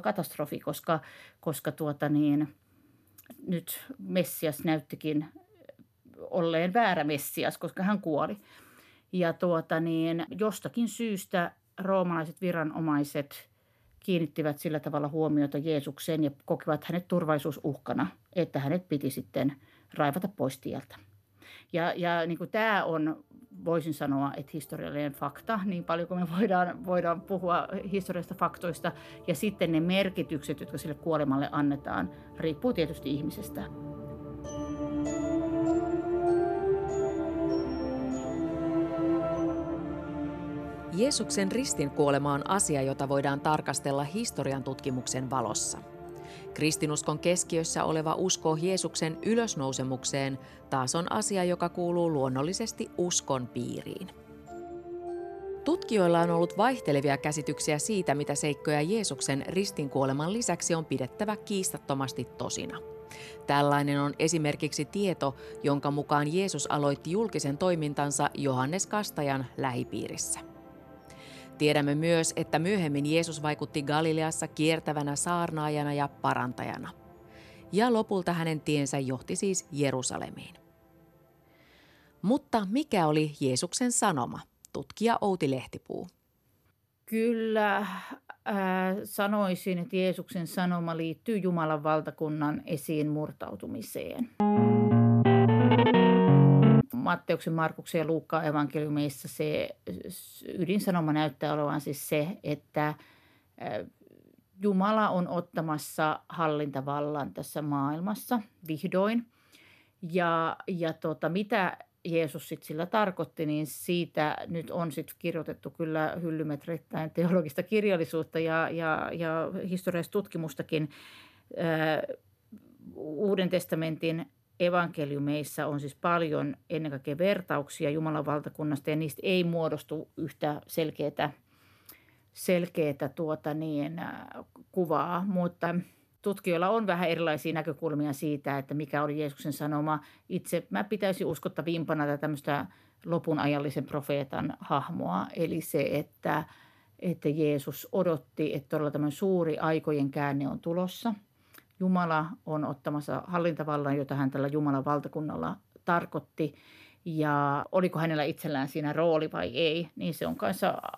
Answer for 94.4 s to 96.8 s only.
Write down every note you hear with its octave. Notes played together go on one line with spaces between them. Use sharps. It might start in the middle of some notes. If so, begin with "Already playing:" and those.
Already playing: G#3 G#4
A#2
A#2
A#2 G4
A4
B3
A4
A#4
A4
F#3 A#4
C#3
A3